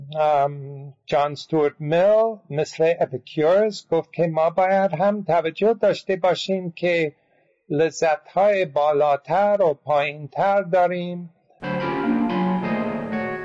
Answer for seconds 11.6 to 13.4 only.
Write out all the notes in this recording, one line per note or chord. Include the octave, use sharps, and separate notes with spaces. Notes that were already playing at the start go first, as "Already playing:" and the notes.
D2 D3 F#3 C5 B5
C#4 F4 G4 A#4 B5
A#3 D4 F4
F#3 F4 G#5 B5 C6
D#2 A#2 A3 G#4 C5 D#5
F#4 C#5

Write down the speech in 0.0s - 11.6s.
جان ستورت میل مثل اپیکورز گفت که ما باید هم توجه داشته باشیم که لذت های بالاتر و پایینتر داریم